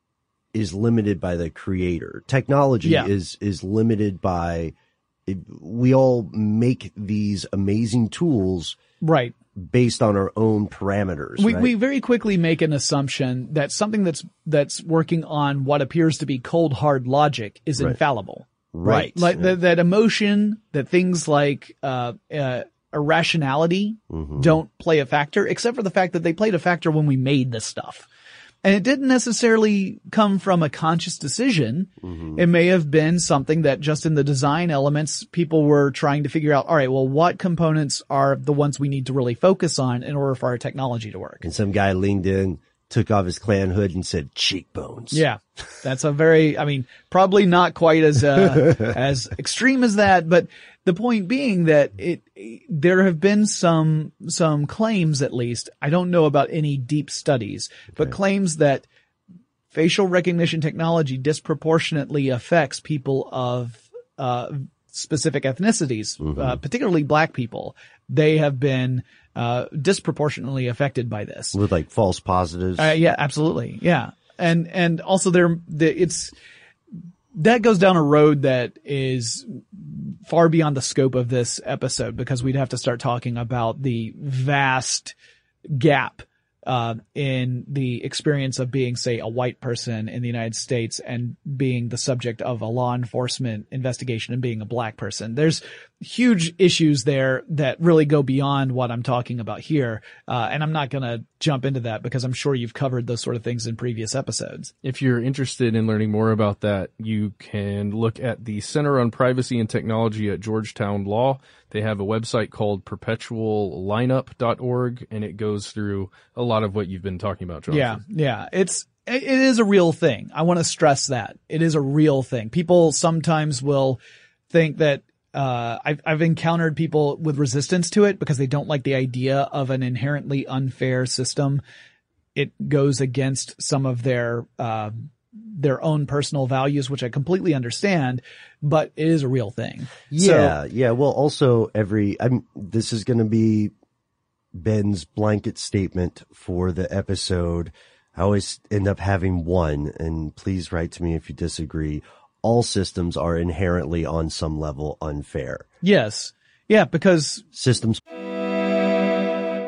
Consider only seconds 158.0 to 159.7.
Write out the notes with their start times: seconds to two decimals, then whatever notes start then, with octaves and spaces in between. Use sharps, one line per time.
158.12 G3 B3 E4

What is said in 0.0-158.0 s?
is limited by the creator. Technology Yeah. is is limited by. We all make these amazing tools right. based on our own parameters. We, right? we very quickly make an assumption that something that's, that's working on what appears to be cold hard logic is Right. infallible. Right. Like Yeah. that, that emotion, that things like, uh, uh, irrationality Mhm. don't play a factor, except for the fact that they played a factor when we made this stuff. And it didn't necessarily come from a conscious decision. Mm-hmm. It may have been something that just in the design elements, people were trying to figure out, all right, well, what components are the ones we need to really focus on in order for our technology to work? and some guy leaned in, took off his Klan hood, and said cheekbones. Yeah. That's a very, I mean, probably not quite as, uh, as extreme as that, but the point being that it, there have been some, some claims at least. I don't know about any deep studies, but claims that facial recognition technology disproportionately affects people of, uh, specific ethnicities, uh, particularly black people. They have been, uh, disproportionately affected by this. with like false positives. Uh, yeah, absolutely. Yeah. And, and also there, the, it's, that goes down a road that is far beyond the scope of this episode because we'd have to start talking about the vast gap uh, in the experience of being, say, a white person in the United States and being the subject of a law enforcement investigation and being a black person. There's huge issues there that really go beyond what I'm talking about here. Uh, and I'm not going to jump into that because I'm sure you've covered those sort of things in previous episodes. If you're interested in learning more about that, you can look at the Center on Privacy and Technology at Georgetown Law. They have a website called perpetuallineup.org and it goes through a lot of what you've been talking about. Yeah, yeah. It's it it is a real thing. I want to stress that it is a real thing. People sometimes will think that uh, I've I've encountered people with resistance to it because they don't like the idea of an inherently unfair system. It goes against some of their uh, their own personal values, which I completely understand, but it is a real thing. Yeah, yeah. Well, also every I'm. This is going to be Ben's blanket statement for the episode. I always end up having one, and please write to me if you disagree. All systems are inherently on some level unfair. Yes. Yeah, because systems